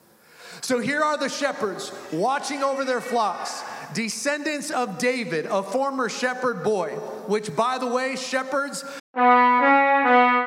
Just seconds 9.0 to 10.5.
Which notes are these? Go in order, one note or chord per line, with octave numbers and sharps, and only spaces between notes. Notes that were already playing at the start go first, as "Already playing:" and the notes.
B3
C#4
B3